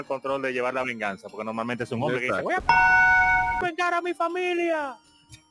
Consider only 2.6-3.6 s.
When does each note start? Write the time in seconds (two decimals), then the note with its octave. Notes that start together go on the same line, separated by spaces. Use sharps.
2.69 F#5 A#5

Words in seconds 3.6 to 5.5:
vengar a mi familia.